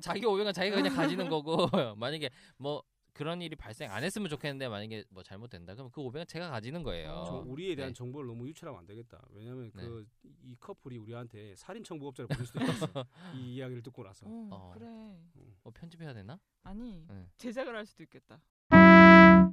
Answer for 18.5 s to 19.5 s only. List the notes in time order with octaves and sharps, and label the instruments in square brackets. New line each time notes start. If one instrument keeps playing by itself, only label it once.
[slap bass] D2 F#3 C#4 [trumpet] E4